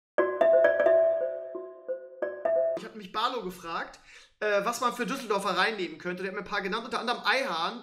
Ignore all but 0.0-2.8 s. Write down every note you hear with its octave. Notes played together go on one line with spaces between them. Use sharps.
F#4 D5
E5
C5
D5
D5
F#4 E5
C5
F#4
C5
F#4 D5
E5
C5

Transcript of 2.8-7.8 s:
Ich habe mich Barlow gefragt, äh, was man für Düsseldorfer reinnehmen könnte. Der hat mir ein paar genannt, unter anderem Eihahn.